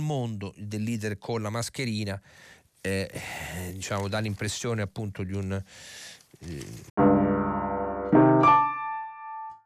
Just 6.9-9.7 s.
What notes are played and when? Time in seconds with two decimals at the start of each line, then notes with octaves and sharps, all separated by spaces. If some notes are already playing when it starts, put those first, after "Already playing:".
6.97 C#2 G2
8.12 C3 D#3
8.43 A5 D6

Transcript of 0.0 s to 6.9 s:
mondo del leader con la mascherina eh, diciamo, dà l'impressione appunto di un, eh,